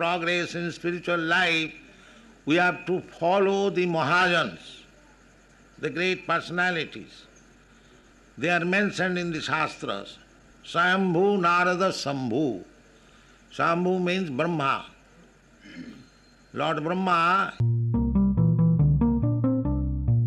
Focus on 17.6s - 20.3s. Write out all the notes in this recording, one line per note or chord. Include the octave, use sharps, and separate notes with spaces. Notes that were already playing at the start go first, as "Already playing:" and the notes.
Already playing: A#2
C2 A#3
G3
A#2 E3
E3
C2 D3
A#3
A#2 D4
C4
C2 D4
A#2